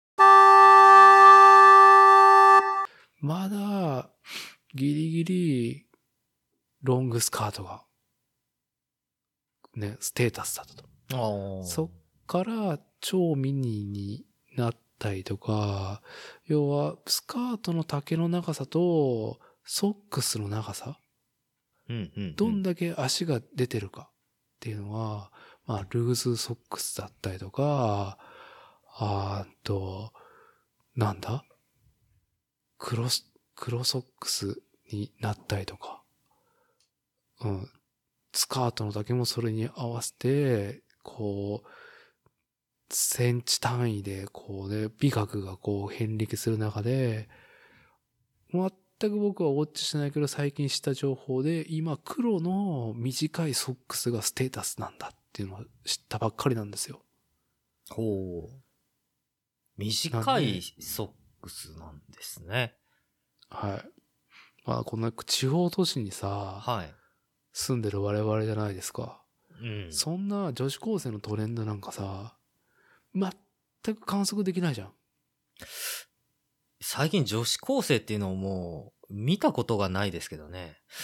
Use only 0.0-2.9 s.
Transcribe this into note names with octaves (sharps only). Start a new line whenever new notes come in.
G4 A5